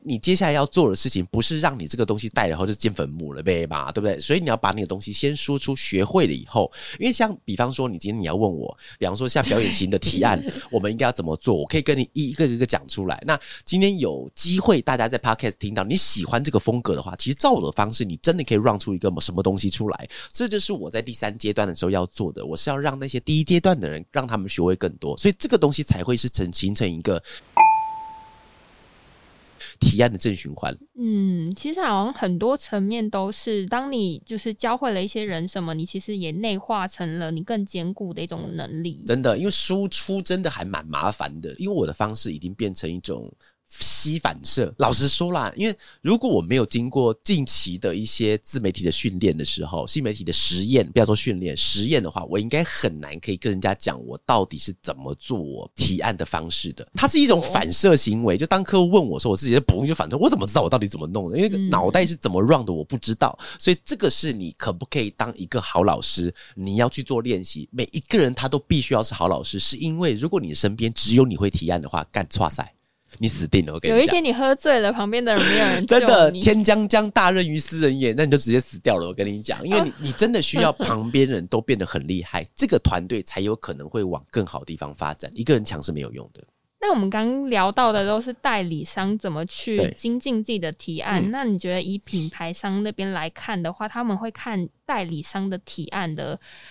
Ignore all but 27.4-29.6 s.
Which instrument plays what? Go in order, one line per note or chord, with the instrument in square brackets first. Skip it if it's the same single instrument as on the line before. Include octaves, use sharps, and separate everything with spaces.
[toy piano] A5 A#5